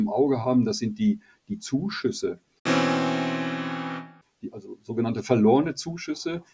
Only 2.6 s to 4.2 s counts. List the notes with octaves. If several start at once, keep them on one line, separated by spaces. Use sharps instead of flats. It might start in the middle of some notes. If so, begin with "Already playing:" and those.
B2 E3 C4 C#4